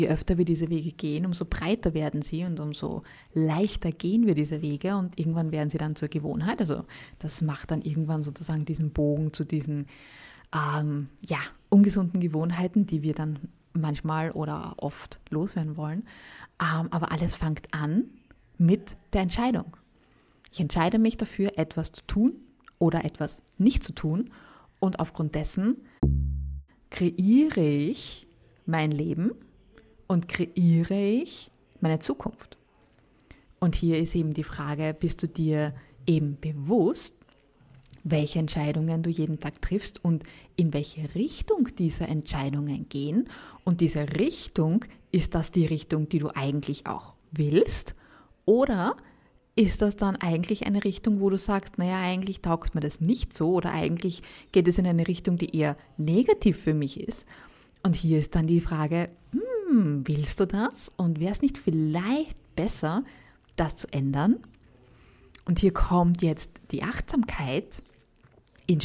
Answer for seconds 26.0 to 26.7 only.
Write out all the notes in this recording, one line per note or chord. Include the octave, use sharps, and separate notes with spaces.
C#2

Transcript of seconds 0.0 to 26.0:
je öfter wir diese Wege gehen, umso breiter werden sie und umso leichter gehen wir diese Wege und irgendwann werden sie dann zur Gewohnheit. Also das macht dann irgendwann sozusagen diesen Bogen zu diesen ähm, ja, ungesunden Gewohnheiten, die wir dann manchmal oder oft loswerden wollen. Ähm, aber alles fängt an mit der Entscheidung. Ich entscheide mich dafür, etwas zu tun oder etwas nicht zu tun und aufgrund dessen